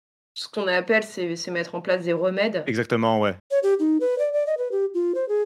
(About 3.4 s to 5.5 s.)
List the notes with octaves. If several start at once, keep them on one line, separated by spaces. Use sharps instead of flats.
C#5
G4
D#4
B4
D5
D5
D#5
B4
G4
F4
C5
G#4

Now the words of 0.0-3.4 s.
ce qu'on appelle, c'est mettre en place des remèdes. Exactement, ouais.